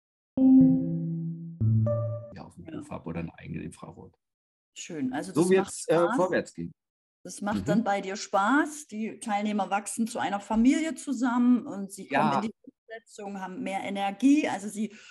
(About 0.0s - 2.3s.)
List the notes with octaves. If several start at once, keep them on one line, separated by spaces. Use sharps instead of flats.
C4
E3
A2
D5